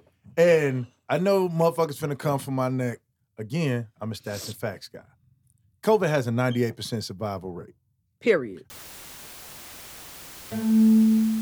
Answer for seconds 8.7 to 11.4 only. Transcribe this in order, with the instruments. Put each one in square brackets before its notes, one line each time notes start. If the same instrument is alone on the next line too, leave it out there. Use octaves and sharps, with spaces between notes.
[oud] A3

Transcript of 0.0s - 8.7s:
and I know motherfuckers finna come for my neck again. I'm a stats and facts guy. COVID has a 98 percent survival rate. Period.